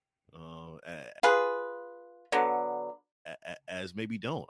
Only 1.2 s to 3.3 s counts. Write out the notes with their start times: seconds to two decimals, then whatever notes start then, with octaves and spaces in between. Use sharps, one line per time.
1.23 F4 G#4 B4
2.32 D3 F#3 B3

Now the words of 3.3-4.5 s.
as maybe don't.